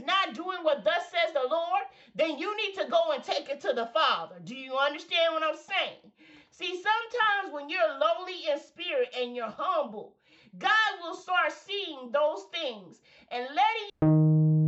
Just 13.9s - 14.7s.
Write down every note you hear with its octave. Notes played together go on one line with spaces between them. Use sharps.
D#3